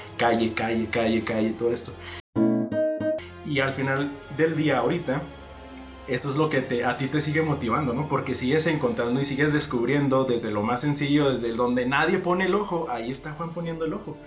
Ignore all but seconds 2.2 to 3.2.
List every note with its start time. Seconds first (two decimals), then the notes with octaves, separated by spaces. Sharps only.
2.36 B2 A3 C#4 E4
2.72 D#4
3.00 D#4